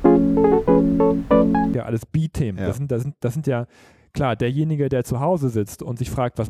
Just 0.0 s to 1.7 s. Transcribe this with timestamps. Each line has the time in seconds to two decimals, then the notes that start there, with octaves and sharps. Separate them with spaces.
0.04 F3 A3 C#4 F4 G#4
0.37 A4
0.44 G#4
0.52 F#4 A4
0.68 F3 A3 C#4 G#4 B4
1.00 A4 C#5
1.31 F3 A3 C#4 B4 D5
1.55 G#5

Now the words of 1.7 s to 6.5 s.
ja alles B-Themen. Ja. Das, sind, das, sind, das sind ja, klar, derjenige, der zu Hause sitzt und sich fragt, was